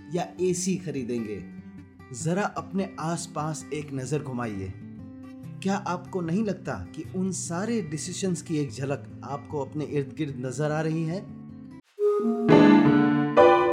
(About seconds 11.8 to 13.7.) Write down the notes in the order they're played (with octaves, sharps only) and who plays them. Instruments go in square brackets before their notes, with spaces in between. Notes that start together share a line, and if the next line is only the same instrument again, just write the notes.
[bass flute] G#4
A#3
[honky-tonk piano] E3 G#3 D4
D3
[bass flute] F4 [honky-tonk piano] B4 D5 G5